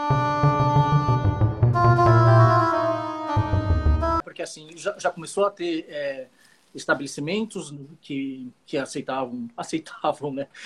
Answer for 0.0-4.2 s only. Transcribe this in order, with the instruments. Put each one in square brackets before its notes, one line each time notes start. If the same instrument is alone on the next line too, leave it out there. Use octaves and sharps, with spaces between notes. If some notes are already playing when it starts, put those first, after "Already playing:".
Already playing: [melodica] D4
[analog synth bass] C#3
D3
C#3
D3
D#3
C3
G#2
A2
B2
[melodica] F4
[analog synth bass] B2
[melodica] F4
[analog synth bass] A#2 [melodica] E4
[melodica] G4
F#4
F4
E4
D#4
D4
[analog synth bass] A2 [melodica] D#4
[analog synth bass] G2
F2
E2
[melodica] E4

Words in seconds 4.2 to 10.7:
Porque assim, já, já começou a ter é, estabelecimentos que, que aceitavam, aceitavam né?